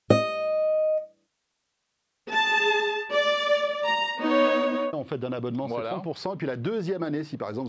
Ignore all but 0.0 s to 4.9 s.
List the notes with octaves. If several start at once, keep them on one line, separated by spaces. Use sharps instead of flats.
D#5
G#4 A5
D5
A#5
B3 D#4 C#5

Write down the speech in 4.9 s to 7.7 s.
en fait d'un abonnement c'est 30%, et puis la deuxième année, si par exemple